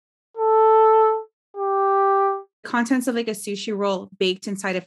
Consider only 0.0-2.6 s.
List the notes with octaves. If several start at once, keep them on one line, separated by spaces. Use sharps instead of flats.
A4
G4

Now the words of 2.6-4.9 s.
contents of like a sushi roll baked inside of